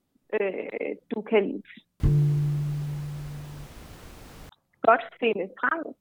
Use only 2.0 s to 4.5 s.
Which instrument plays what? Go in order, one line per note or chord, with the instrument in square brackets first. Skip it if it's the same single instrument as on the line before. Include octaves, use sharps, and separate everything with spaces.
[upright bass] D3 F4